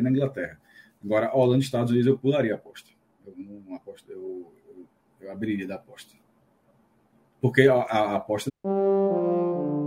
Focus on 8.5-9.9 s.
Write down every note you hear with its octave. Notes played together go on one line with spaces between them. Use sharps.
G3
F3
D3